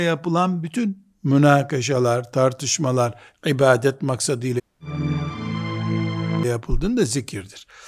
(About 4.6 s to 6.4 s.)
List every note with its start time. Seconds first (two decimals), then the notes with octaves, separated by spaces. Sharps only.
4.79 E2 D3 D6
5.25 A2 E3 C6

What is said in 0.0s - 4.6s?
yapılan bütün münakaşalar, tartışmalar ibadet maksadıyla